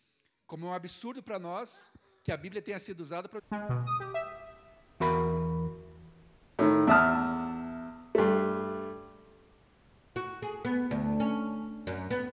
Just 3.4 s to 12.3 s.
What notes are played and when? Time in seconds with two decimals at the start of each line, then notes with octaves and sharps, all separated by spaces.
3.52 G#3
3.69 B2
3.87 D#6
4.00 G4
4.14 E5
5.00 E2 F#4 A#4 B5
6.59 A2 D#3
6.87 E2 E5 A5 D#6 F6
8.15 G2 A3
10.16 F#4
10.42 G#4
10.65 B3
10.91 D2
11.20 C#4
11.87 F#2
12.10 B3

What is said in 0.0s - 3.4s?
Como é um absurdo para nós que a Bíblia tenha sido usada para